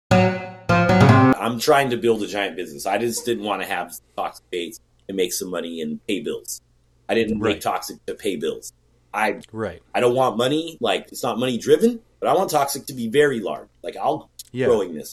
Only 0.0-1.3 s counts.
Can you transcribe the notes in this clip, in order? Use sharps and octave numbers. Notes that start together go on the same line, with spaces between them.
F#3
F3
F#3
C#3
C3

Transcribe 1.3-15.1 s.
I'm trying to build a giant business. I just didn't want to have toxic baits and make some money and pay bills. I didn't Right. make toxic to pay bills. I right I don't want money like it's not money driven, but I want toxic to be very large. Like I'll Yeah. growing this